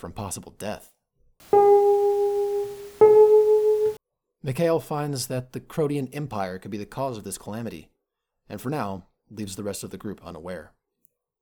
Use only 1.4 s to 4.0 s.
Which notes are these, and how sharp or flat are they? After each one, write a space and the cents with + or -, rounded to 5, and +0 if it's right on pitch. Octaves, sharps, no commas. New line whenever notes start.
G#4 -40
G#4 +45